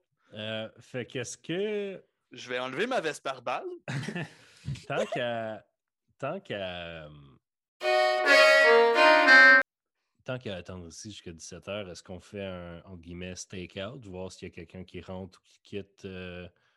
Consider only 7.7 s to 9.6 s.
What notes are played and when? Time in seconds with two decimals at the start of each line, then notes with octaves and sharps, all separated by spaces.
7.82 F#4 D#5
8.26 C#4 C#5 D#5
8.64 A#3
8.95 D4 D#4 F4
9.26 C4 C#4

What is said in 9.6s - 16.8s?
tant qu'à attendre ici jusqu'à 17h, est-ce qu'on fait un entre guillemets stakeout, voir s'il y a quelqu'un qui rentre ou qui quitte euh,